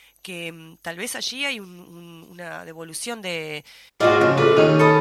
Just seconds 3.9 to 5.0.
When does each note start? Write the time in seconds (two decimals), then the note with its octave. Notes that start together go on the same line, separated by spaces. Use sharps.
4.00 G#2 G#3 D#4 F4 F#4 D5 F5
4.21 C#3 F3
4.38 A#1 D4 A4 B4
4.57 D#2 D#3 C#4 D#4
4.79 A4 B5 D#6